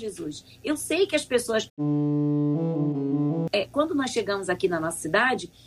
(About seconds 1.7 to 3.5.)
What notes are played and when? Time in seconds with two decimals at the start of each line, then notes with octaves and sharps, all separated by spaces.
1.78 D3
2.55 E3
2.75 D3
2.93 C#3
3.12 D3
3.31 E3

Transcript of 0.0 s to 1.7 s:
Jesus. Eu sei que as pessoas,